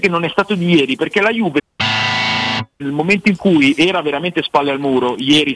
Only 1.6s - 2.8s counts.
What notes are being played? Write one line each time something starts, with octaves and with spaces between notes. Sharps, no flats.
A2 B3